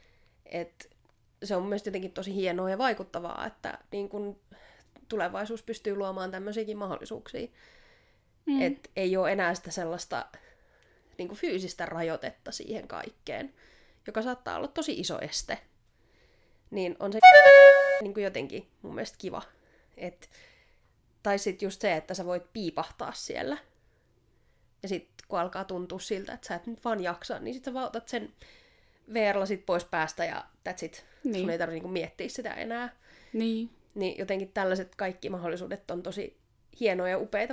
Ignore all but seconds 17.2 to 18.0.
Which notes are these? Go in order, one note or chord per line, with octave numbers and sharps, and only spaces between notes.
F#5
D5
C#5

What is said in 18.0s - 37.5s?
niin kuin jotenkin mun mielestä kiva. Et, tai sitten just se, että sä voit piipahtaa siellä. Ja sitten kun alkaa tuntua siltä, että sä et nyt vaan jaksa, niin sitten sä otat sen VR-lasit pois päästä ja that's it. Niin. Sun ei tarvitse niinku miettiä sitä enää. Niin. Niin jotenkin tällaiset kaikki mahdollisuudet on tosi hienoja ja upeita